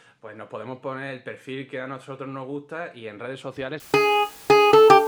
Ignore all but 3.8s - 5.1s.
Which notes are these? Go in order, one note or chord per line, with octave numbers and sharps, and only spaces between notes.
G#4
G#4
A4
G4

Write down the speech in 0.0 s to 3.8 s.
pues nos podemos poner el perfil que a nosotros nos gusta y en redes sociales